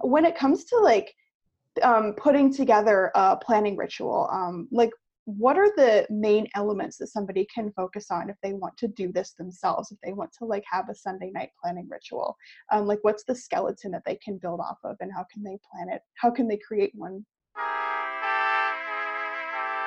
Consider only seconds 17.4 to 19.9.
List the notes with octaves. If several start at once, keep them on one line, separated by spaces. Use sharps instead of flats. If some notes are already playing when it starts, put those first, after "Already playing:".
C4 E4 G4 G#4 A#4
G4 A4
G#4
G4 A4